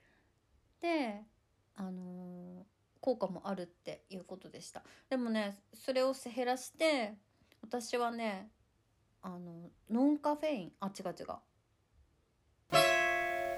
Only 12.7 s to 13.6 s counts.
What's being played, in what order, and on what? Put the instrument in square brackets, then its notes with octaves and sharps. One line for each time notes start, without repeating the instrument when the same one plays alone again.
[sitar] F4 C#5 E5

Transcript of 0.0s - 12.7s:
であのー効果もあるっていうことでした。でもねそれを減らして私はねあのノンカフェイン。あ違う違う。